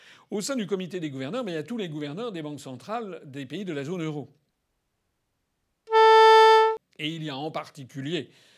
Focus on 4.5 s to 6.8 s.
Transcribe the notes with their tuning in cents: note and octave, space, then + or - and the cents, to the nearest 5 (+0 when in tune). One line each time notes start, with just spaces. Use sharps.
A4 +10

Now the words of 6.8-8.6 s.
Et il y a en particulier